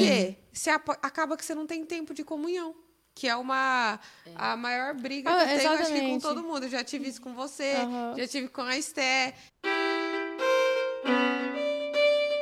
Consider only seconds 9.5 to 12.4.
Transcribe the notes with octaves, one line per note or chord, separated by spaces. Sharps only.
E4 G4
A#4 C5
B3 C#4
D5
D5